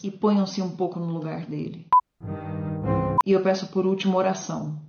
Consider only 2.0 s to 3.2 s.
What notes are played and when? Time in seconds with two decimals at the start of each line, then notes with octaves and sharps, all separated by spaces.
2.23 G2 D#3
2.82 C#2 G#2 E3 C4